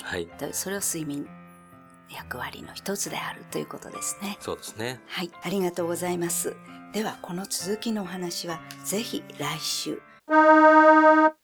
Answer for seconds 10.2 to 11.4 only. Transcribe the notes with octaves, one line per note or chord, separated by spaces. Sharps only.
D#4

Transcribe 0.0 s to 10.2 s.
はい。とそれを睡眠役割の一つであるということですね。そうですね。はい、ありがとうございます。では、この続きのお話は、ぜひ来週、